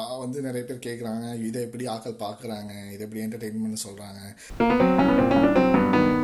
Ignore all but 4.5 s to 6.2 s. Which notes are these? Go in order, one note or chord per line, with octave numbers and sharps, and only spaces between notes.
A#3
B3
F#3 C4
C2 C#4
B3
A#2 C4
C#4
C2
D4
F#3 C4
G2 B3
D#3 B3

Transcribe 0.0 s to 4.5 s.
வந்து நிறைய பேர் கேட்குறாங்க இதை எப்படி ஆக்கள் பார்க்குறாங்க இதை எப்படி என்டர்டெயின்மெண்ட் சொல்கிறாங்க